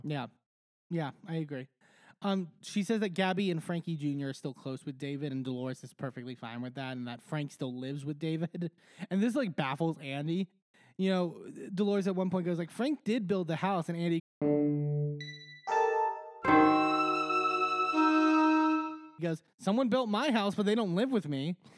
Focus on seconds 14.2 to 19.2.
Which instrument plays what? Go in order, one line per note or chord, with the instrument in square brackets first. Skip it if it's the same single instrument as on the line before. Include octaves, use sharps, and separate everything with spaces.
[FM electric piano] D3
B6
G4 A4 A#4 D#5 A5
[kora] D#3 C5 [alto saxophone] F#4 [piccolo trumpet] E6
[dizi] D#4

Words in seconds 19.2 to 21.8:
goes, "Someone built my house, but they don't live with me."